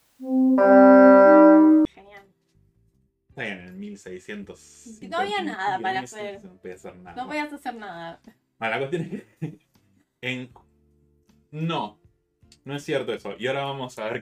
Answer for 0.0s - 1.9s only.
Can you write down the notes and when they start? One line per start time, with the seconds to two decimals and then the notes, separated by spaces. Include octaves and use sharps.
0.20 C4
0.58 G3 C4
1.24 D#4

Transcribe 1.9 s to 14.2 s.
genial. Está bien, en 1600. No había nada para hacer. No podía hacer nada. No podías hacer nada. Bueno, la cuestión es que. En... No, no es cierto eso. Y ahora vamos a ver